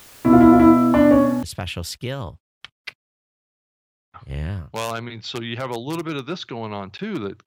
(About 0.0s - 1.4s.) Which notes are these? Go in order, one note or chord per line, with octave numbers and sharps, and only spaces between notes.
B2 E4
F4
E4
F4
E4
D4
C#4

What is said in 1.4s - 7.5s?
a special skill. Yeah. Well, I mean, so you have a little bit of this going on too that